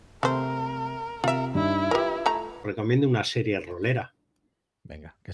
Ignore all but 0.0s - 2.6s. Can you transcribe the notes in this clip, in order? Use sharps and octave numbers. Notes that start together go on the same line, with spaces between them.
C3 A3 A#4 C5
C3 F4 A#4 E5
G2 D#4 E4
F4 G4 A#4 B4
A3 A#5